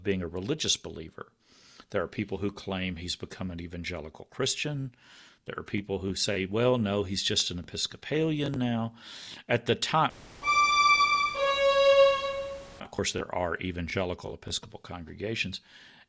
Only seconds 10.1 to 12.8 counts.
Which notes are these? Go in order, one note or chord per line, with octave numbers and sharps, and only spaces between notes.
D6
C#5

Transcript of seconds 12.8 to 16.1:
of course, there are evangelical Episcopal congregations.